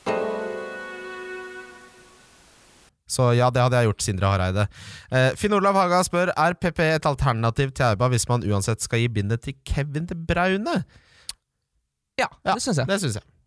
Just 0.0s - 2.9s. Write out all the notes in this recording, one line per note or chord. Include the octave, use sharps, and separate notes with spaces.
G3 A3 B3 F#4 G#4 C5 D#5